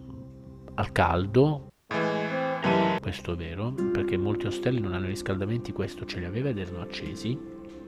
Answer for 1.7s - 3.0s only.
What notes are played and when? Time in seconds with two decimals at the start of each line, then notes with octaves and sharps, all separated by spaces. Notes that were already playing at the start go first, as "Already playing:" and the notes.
1.91 A2 E3 G#3
2.30 C4
2.64 F#2 C3 E3 E4 A#4 D#5 A5 D#7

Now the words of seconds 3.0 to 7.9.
questo è vero, perché molti ostelli non hanno riscaldamenti, questo ce li aveva ed erano accesi,